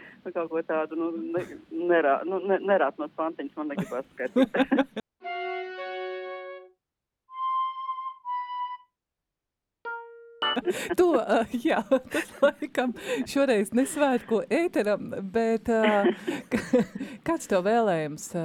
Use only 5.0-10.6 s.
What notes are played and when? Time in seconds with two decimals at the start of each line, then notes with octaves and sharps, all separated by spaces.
5.24 F#4 F5
5.78 C#5
7.30 C6
8.25 B5
9.85 A#4
10.42 B2 D4 A4 F#7